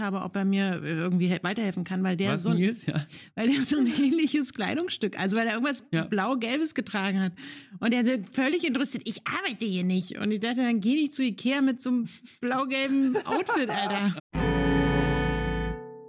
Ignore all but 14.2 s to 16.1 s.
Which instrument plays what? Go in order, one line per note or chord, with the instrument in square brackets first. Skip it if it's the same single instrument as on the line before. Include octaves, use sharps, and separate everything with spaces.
[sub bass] A1 [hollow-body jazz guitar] E2 G2 [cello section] C#3 F3 [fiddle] B3 A4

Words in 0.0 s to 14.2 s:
habe, ob er mir äh, irgendwie he- weiterhelfen kann, weil der Was, so ein, Nils? Ja. weil der so ein ähnliches Kleidungsstück, also weil er irgendwas Ja. blau-gelbes getragen hat. Und er so völlig interessiert, ich arbeite hier nicht. Und ich dachte, dann geh nicht zu Ikea mit so einem blau-gelben Outfit, Alter.